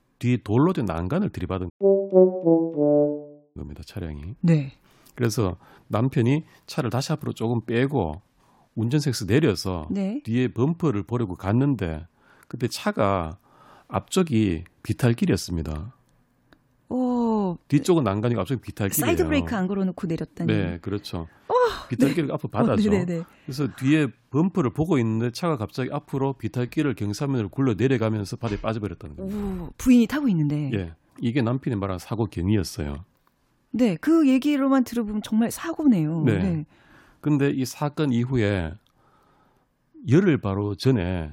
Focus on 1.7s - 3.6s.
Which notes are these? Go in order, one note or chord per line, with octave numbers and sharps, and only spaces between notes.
G3
F#3
E3
D3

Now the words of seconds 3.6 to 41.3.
겁니다 차량이. 네. 그래서 남편이 차를 다시 앞으로 조금 빼고 운전석에서 내려서 네. 뒤에 범퍼를 보려고 갔는데 그때 차가 앞쪽이 비탈길이었습니다. 오. 뒤쪽은 난간이고 앞쪽은 비탈길이에요. 사이드 브레이크 안 걸어놓고 내렸다니. 네, 그렇죠. 오, 비탈길을 네. 앞으로 바다죠. 어, 그래서 뒤에 범퍼를 보고 있는데 차가 갑자기 앞으로 비탈길을 경사면으로 굴러 내려가면서 바다에 빠져버렸다는 거예요. 오, 부인이 타고 있는데. 예, 이게 남편이 말한 사고 경위였어요. 네, 그 얘기로만 들어보면 정말 사고네요. 네. 네. 근데 이 사건 이후에 열흘 바로 전에